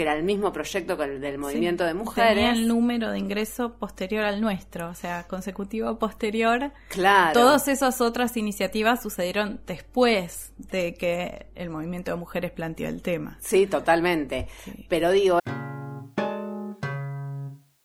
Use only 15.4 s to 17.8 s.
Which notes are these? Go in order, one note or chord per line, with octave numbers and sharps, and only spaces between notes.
A#2 C#3
G#3 F#4 A4 D5 G#5
C#3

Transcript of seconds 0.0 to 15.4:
que era el mismo proyecto que el del movimiento Sí. de mujeres. Tenía el número de ingreso posterior al nuestro, o sea, consecutivo posterior. Claro. Todas esas otras iniciativas sucedieron después de que el movimiento de mujeres planteó el tema. Sí, totalmente. Sí. Pero digo